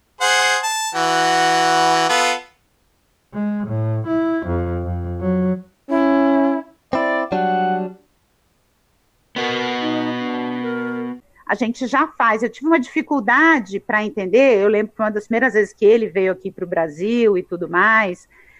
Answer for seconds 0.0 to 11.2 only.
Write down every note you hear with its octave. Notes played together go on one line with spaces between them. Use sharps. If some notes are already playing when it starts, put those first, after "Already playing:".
G#4 C5 F#5
A5
E3 F#4
B3 F4 A4
G#3
A2
E4
F2
F2
F#3
C#4 E4
C4 E4 D5
F#3 G3 D4 F#5
B3 F#4 A#4
D#4
D4
A#4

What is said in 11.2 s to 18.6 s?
a gente já faz. Eu tive uma dificuldade para entender, eu lembro que uma das primeiras vezes que ele veio aqui para o Brasil e tudo mais,